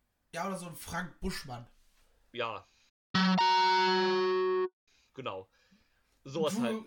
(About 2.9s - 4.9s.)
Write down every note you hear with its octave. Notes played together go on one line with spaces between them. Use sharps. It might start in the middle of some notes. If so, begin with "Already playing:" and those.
F#3
F#4 A#5